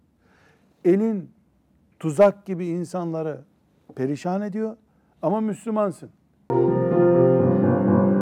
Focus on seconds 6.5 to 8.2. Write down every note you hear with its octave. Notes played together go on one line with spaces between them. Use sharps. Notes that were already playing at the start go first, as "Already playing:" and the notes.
Already playing: C3 F4 A#4
F3
F3 C4 F4
C3
G1
G1
G1